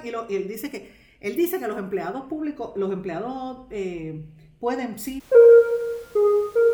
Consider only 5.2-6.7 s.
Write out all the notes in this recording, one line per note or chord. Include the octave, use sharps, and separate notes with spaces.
C5
A#4
G#4
A#4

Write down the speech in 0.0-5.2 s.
Y, él dice que él dice que los empleados públicos, los empleados eh, pueden sí